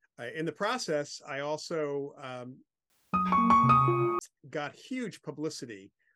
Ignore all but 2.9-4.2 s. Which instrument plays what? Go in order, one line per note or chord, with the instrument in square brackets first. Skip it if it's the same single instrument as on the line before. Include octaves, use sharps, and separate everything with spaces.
[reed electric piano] F#3 [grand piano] D#6
[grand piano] C#6
[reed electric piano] A#3
[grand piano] C#6
[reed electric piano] C3
[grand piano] D#6
[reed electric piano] F4